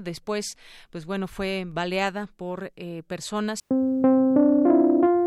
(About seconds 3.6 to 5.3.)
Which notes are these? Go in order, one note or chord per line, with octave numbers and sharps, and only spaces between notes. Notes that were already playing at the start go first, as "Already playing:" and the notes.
C4
C4
D4
F4
E4
F4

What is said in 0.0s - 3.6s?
Después, pues bueno, fue baleada por eh, personas.